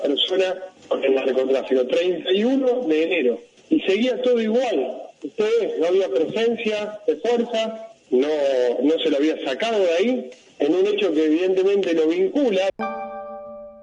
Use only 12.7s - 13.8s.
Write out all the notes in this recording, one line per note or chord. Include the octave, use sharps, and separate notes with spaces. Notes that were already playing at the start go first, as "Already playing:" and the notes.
A3 D5 G5 D6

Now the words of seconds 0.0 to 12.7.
persona con el narcotráfico. 31 de enero. Y seguía todo igual. Ustedes, no había presencia de fuerza, no, no se lo había sacado de ahí, en un hecho que evidentemente lo vincula,